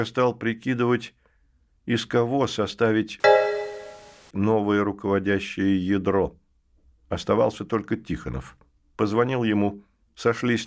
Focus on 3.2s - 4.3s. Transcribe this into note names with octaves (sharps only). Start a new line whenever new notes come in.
G#4 C5 D5 D#5 G#5